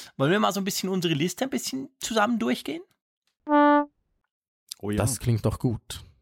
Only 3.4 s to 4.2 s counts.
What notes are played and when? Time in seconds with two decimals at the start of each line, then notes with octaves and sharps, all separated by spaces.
3.49 D4